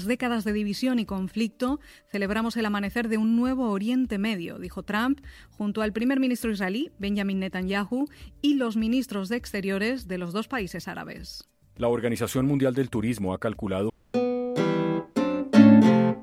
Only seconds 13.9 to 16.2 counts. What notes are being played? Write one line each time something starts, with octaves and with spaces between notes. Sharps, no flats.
B3
D#3 E3 G3
F#2 C4 D4
A2 A3 C#4 D4 C#5 D#5
C3 D#3 F3 A3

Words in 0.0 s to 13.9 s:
décadas de división y conflicto, celebramos el amanecer de un nuevo Oriente Medio, dijo Trump, junto al primer ministro israelí, Benjamin Netanyahu, y los ministros de Exteriores de los dos países árabes. La Organización Mundial del Turismo ha calculado